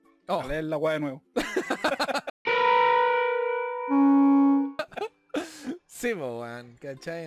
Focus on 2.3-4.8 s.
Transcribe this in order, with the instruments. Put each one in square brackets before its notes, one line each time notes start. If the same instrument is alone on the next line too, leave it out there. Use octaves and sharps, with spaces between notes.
[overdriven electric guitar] A#4 B4
[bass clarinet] C#4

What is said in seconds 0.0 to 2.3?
Oh, a leer la weá de nuevo.